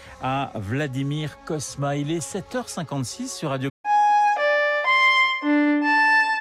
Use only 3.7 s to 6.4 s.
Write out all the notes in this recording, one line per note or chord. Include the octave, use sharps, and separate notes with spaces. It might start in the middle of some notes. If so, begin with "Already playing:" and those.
G#5
D5
C6
D4
A5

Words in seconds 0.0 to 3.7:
à Vladimir Cosma. Il est 7h56 sur Radio